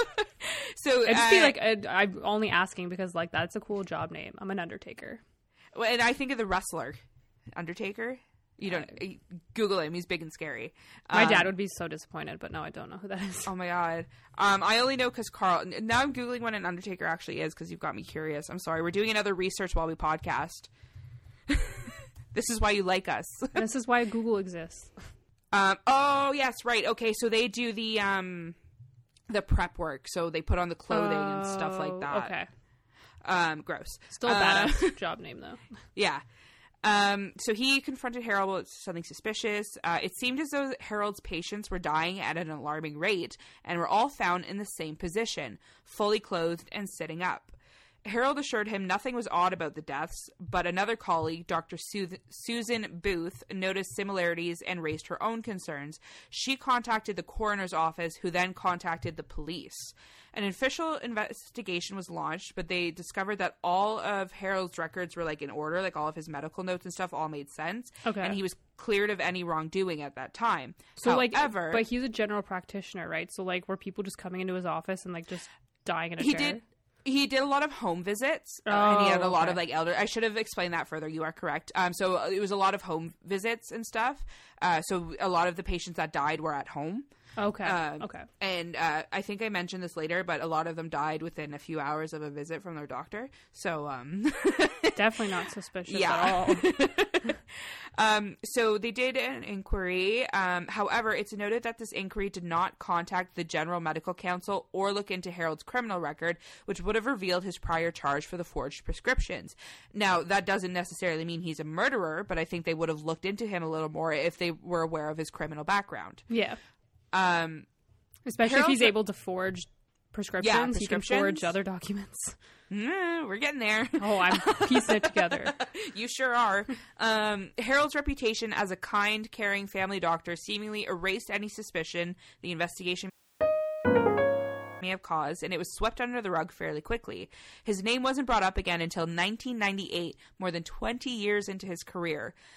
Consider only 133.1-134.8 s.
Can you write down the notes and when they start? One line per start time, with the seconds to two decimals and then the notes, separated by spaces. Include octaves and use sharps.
133.41 D#5
133.85 G#2 F3 A#3 C#4 B4
133.95 A#4
134.06 G#4
134.17 C#5